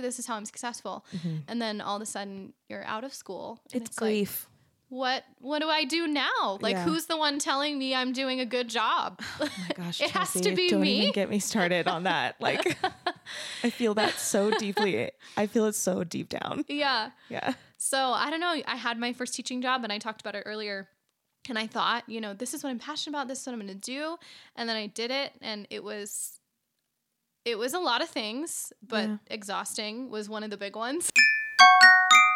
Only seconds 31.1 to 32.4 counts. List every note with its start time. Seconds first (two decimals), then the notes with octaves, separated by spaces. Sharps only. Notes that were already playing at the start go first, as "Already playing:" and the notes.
31.16 A6 D7 D#7
31.59 F#5 C#6 G6
31.81 F#6 A#6
32.11 D#6 C7 D7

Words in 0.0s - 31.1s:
This is how I'm successful. And then all of a sudden, you're out of school. Mm-hmm. It's, like, grief. What What do I do now? Like, Yeah. who's the one telling me I'm doing a good job? Oh my gosh, It has to Chelsea, be don't me? even get me started on that. Like, I feel that so deeply. I feel it so deep down. yeah. Yeah. So I don't know. I had my first teaching job, and I talked about it earlier. And I thought, you know, this is what I'm passionate about. This is what I'm going to do. And then I did it, and it was, it was a lot of things, but Yeah. exhausting was one of the big ones.